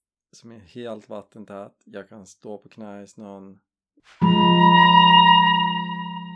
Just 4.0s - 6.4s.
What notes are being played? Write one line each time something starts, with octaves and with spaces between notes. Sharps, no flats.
F3 G#3 A#5 B5